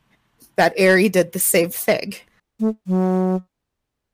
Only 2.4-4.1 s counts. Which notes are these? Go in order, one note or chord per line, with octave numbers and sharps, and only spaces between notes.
A3
F#3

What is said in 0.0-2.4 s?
that Eiri did the same thing.